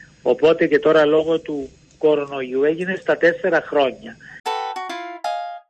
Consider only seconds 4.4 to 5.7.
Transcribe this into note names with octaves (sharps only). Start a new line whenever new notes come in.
F#4 A4 B4 G5
F#4
E4 F4 F5
D#5 F5 G#5